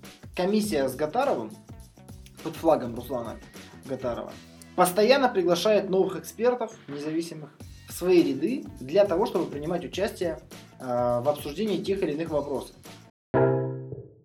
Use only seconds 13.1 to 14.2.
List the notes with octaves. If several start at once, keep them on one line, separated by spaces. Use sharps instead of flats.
C3 E4 A#4 G#5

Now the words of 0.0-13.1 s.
комиссия с Гатаровым, под флагом Руслана Гатарова, постоянно приглашает новых экспертов, независимых, в свои ряды для того, чтобы принимать участие э, в обсуждении тех или иных вопросов.